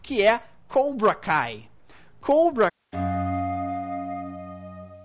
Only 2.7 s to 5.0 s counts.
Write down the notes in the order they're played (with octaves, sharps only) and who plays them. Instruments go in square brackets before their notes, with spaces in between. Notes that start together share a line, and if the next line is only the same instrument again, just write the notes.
[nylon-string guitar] F#2 [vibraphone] C#4 D#6 [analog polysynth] D#5 [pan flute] F5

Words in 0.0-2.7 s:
que é Cobra Kai. Cobra